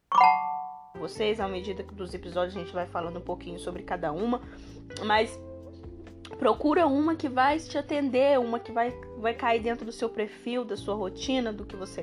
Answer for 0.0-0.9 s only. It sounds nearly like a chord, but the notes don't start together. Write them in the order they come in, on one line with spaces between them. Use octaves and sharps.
C#6 D6 B5 F#5 A5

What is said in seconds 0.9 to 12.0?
vocês, à medida que dos episódios a gente vai falando um pouquinho sobre cada uma, mas Procura uma que vai te atender, uma que vai, vai cair dentro do seu perfil, da sua rotina, do que você